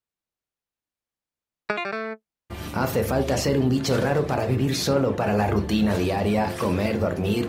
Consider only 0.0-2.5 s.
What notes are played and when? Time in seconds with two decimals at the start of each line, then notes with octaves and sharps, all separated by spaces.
1.70 G#3
1.77 F4
1.85 G3
1.93 A3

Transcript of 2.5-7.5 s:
Hace falta ser un bicho raro para vivir solo para la rutina diaria, comer, dormir,